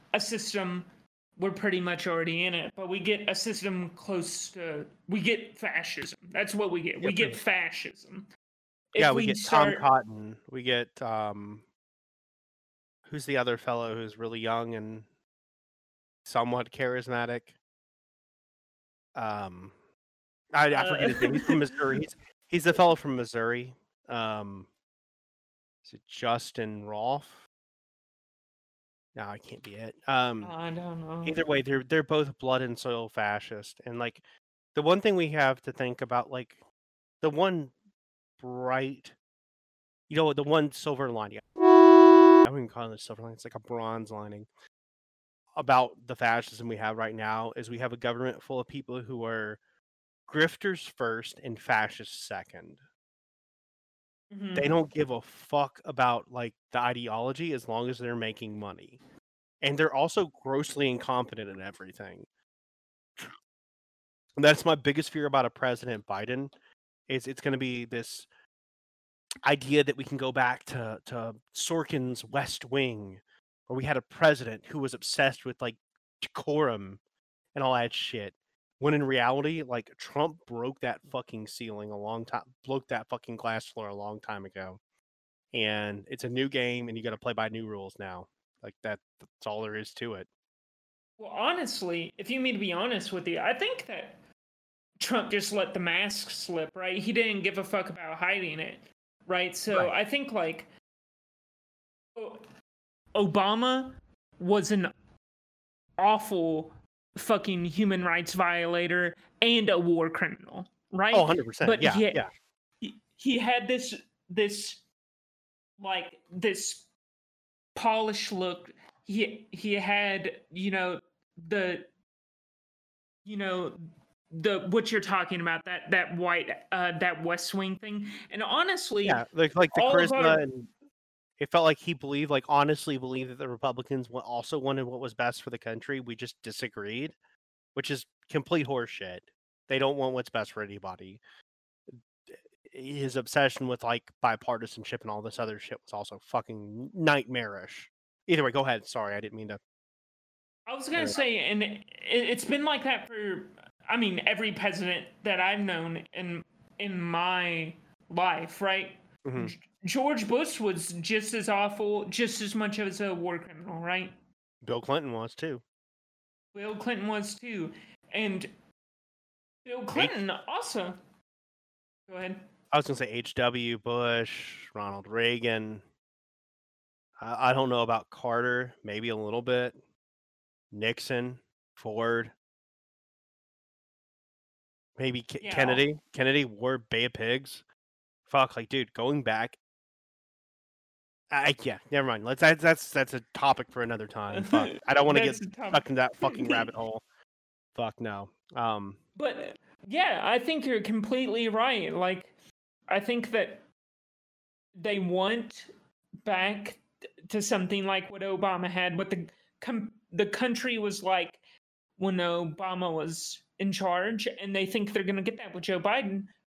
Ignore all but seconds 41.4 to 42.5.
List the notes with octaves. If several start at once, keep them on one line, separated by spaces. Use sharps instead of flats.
E4 F#4